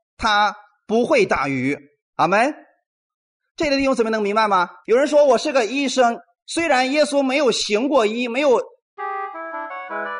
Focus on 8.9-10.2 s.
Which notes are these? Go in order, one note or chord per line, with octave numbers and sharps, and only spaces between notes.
G4 G#4
E4
D4 E4
C#5 F#5
G#3 E4 B4
B4 D5